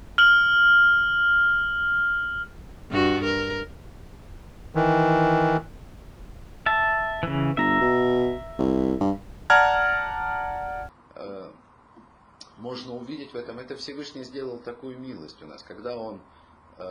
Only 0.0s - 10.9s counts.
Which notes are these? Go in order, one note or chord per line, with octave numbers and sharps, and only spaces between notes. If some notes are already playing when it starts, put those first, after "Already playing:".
F6 F#7
G2 F#4
A#4
D#3 E3
E5 A5
C#3 E3
G1 E5 A#5
B2
C2
G2
D5 F#5 A5 A#5 F6 G#6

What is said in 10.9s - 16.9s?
э, можно увидеть в этом. Это Всевышний сделал такую милость у нас, когда он,